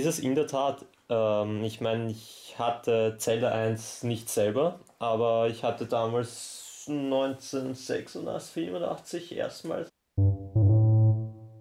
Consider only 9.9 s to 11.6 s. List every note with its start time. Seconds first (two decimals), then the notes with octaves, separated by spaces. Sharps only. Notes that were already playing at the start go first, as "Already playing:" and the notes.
10.17 G2
10.55 A2
10.62 G2
10.69 A2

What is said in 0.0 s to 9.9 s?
es in der Tat. Ähm, ich meine, ich hatte Zelda 1 nicht selber, aber ich hatte damals 1986, 87 erstmals